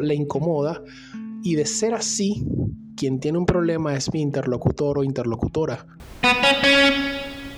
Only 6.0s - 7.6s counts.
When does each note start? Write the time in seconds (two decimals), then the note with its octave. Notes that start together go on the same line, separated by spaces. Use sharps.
6.24 B3
6.43 C#4
6.64 C#4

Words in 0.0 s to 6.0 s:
le incomoda y de ser así, quien tiene un problema es mi interlocutor o interlocutora,